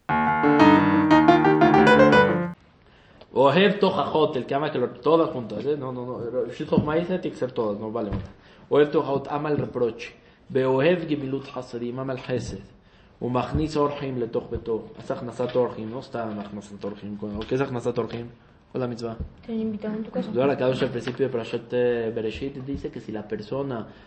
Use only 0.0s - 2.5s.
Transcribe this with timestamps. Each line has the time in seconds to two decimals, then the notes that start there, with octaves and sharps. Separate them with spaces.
0.09 D#2
0.27 D#2
0.43 D3
0.59 G2 D#4
0.77 D#3
0.94 D#3
1.11 D#2 D#4
1.28 D#3 F4
1.44 D#3 G4
1.61 D2 F4
1.74 G4
1.78 D2
1.87 B4
1.96 D3 C5
2.12 G2 B4
2.29 F3